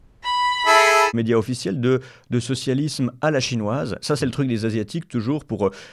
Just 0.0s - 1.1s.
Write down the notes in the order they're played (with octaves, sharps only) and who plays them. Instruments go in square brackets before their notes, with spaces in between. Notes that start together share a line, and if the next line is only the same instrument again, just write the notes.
[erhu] B5
[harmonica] E4 G#4 A4